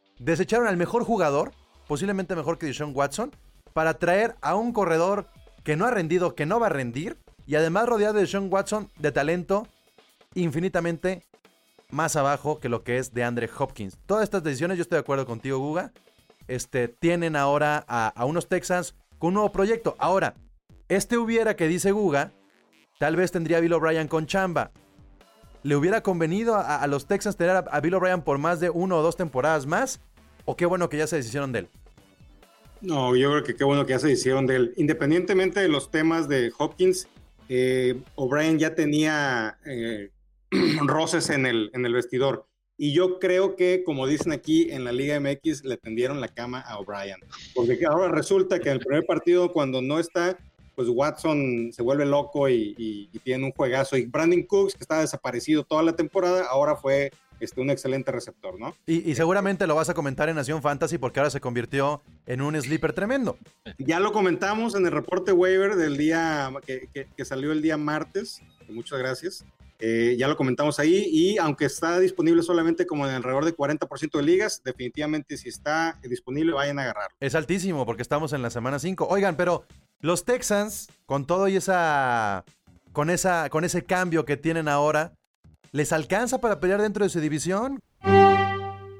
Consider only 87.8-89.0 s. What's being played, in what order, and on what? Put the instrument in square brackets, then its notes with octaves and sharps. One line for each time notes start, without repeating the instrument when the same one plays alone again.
[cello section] G2 G3 G4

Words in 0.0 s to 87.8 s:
desecharon al mejor jugador, posiblemente mejor que Deshaun Watson, para traer a un corredor que no ha rendido, que no va a rendir, y además rodeado de Deshaun Watson de talento infinitamente más abajo que lo que es de Andre Hopkins. Todas estas decisiones, yo estoy de acuerdo contigo, Guga, este, tienen ahora a, a unos Texans con un nuevo proyecto. Ahora, este hubiera que dice Guga, tal vez tendría Bill O'Brien con chamba. ¿Le hubiera convenido a, los Texans tener a, Bill O'Brien por más de uno o dos temporadas más? ¿O qué bueno que ya se deshicieron de él? No, yo creo que qué bueno que ya se hicieron de él. Independientemente de los temas de Hopkins, eh, O'Brien ya tenía eh, roces en el, en el vestidor. Y yo creo que, como dicen aquí en la Liga MX, le tendieron la cama a O'Brien. Porque ahora resulta que en el primer partido, cuando no está, pues Watson se vuelve loco y, y- y tiene un juegazo. Y Brandon Cooks, que estaba desaparecido toda la temporada, ahora fue este, un excelente receptor, ¿no? Y, y seguramente lo vas a comentar en Nación Fantasy porque ahora se convirtió en un sleeper tremendo. Ya lo comentamos en el reporte waiver del día que, que- que salió el día martes. Muchas gracias. Eh, ya lo comentamos ahí y aunque está disponible solamente como en alrededor de 40% de ligas, definitivamente si está disponible vayan a agarrarlo. Es altísimo porque estamos en la semana 5. Oigan, pero los Texans, con todo y esa. Con, esa, con ese cambio que tienen ahora, ¿les alcanza para pelear dentro de su división?